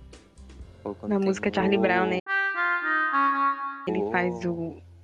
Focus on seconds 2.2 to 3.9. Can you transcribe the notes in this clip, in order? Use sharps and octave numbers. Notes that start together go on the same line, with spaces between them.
G4
F4
D#4
C#4
C#4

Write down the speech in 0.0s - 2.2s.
Na música Charlie Brown, né?